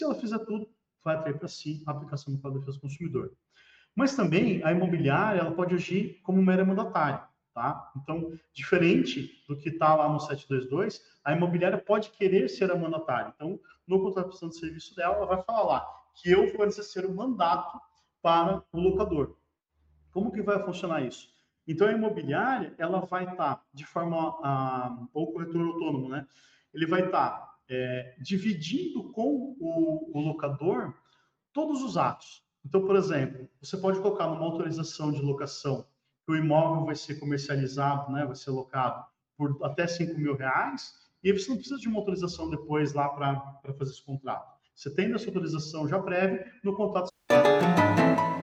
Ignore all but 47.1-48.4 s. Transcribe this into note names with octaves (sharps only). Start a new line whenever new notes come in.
C#2 D3 B3 D5
D3 G#4 D5
F3 F#3
B1 G#2 D4 D#5 B5
E3 A3 C4 C#4
B5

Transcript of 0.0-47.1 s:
ela fizer tudo, vai atrair para si a aplicação do Código de Defesa do Consumidor. Mas também a imobiliária ela pode agir como mera mandatária. Tá? Então, diferente do que está lá no 722, a imobiliária pode querer ser a mandatária. Então, no contrato de serviço dela, ela vai falar lá que eu vou exercer o mandato para o locador. Como que vai funcionar isso? Então, a imobiliária, ela vai estar tá, de forma, ah, ou corretor autônomo, né? Ele vai estar tá, é, dividindo com o, o locador todos os atos. Então, por exemplo, você pode colocar numa autorização de locação que o imóvel vai ser comercializado, né, vai ser locado por até 5 mil reais, e você não precisa de uma autorização depois lá para fazer esse contrato. Você tem essa autorização já prévia, no contrato